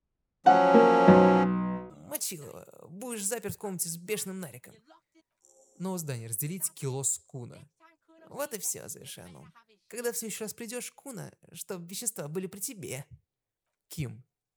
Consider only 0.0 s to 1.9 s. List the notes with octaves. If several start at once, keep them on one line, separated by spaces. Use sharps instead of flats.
F3 F#3 C#4 F#5
A#3
B1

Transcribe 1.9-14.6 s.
мочил его. Будешь заперт в комнате с бешеным нариком. Новое здание. Разделить кило с Куна. Вот и все, завершено. Когда все еще раз придешь, Куна, чтобы вещества были при тебе. Ким.